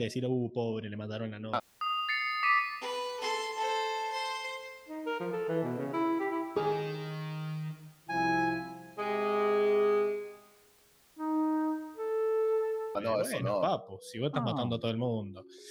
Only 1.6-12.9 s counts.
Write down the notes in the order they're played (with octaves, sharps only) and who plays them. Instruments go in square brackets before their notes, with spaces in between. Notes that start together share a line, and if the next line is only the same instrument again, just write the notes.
[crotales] D#6
A6 C7 C#7
D6 B6 C#7 D#7
[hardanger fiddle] B4
A4 C6
A4 C5
C5 C6
[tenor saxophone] D#4
A#4
F3
A4
E3
B2
C#3
E4
G4
E4
[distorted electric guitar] D#3 D#4 [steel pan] G#4
[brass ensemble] C2 F3 E4 [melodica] G#5
[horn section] C3 G#3
[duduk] D#4
A4